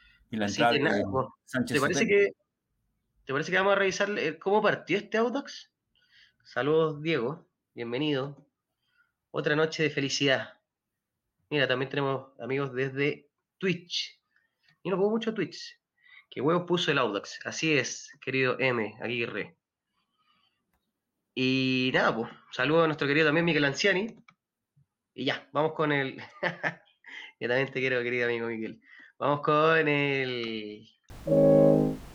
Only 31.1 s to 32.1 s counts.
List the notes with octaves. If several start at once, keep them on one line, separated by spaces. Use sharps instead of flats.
D#3 G#3 C4 C#5